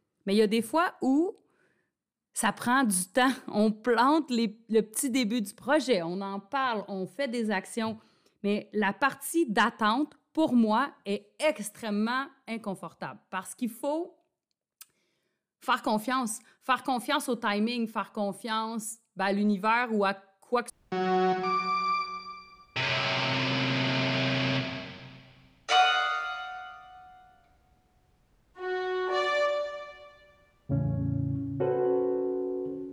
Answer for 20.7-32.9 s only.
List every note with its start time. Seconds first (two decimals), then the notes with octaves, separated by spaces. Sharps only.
20.92 F#3
21.43 D6
22.77 F#2 C3
25.69 D5 F5 F#5 D#6
28.61 F#4
29.11 D5
30.69 E2 A2 C#3 C#4
31.60 C#4 F#4 A4 B4 C5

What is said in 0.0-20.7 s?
Mais il y a des fois où ça prend du temps. On plante le petit début du projet, on en parle, on fait des actions. Mais la partie d'attente, pour moi, est extrêmement inconfortable parce qu'il faut faire confiance, faire confiance au timing, faire confiance ben, à l'univers ou à quoi que